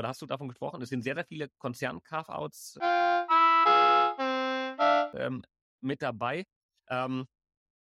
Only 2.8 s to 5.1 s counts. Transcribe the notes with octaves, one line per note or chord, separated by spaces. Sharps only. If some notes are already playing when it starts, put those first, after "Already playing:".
F4 G5
B5 E6
F4 G#4 E6
C4
D4 E5 F5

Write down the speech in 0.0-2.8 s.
da hast du davon gesprochen, es sind sehr, sehr viele Konzern-Carve-Outs